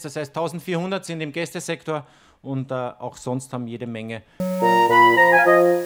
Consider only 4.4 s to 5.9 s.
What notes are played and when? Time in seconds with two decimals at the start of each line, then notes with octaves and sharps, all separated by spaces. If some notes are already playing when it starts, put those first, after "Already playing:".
Already playing: F#3
4.61 A#2 A#5
4.89 A#2 B5
5.17 F3 A#5
5.31 G#5
5.38 F5
5.45 F3 D#5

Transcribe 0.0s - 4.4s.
Das heißt, 1400 sind im Gästesektor und äh, auch sonst haben jede Menge